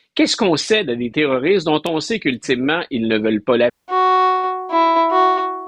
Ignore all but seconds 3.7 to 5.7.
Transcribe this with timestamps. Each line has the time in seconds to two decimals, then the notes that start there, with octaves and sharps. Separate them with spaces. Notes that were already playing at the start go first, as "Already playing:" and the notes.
3.90 F#4
4.71 E4
5.11 F#4